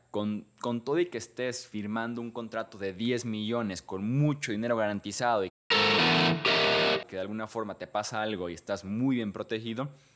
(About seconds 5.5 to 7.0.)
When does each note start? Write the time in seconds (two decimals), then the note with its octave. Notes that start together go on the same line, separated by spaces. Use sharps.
5.72 G#2 F3 A4 A#4
5.99 D3 E3 A3 B3 A#4
6.46 G4 A#4 D#5 E5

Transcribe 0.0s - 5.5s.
Con, todo y que estés firmando un contrato de 10 millones con mucho dinero garantizado y